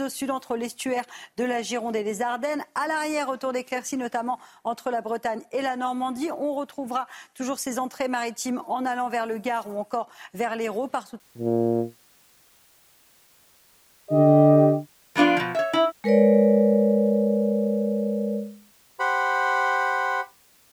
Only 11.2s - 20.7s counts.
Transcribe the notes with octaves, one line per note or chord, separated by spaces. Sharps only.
A#2
D3 G4 D#5
F3 B3 D4 F4 D5
B2 F3
C#5 E5
E4
G#3 A#4 B4 C#5 D5
G4 C5 F#5 B5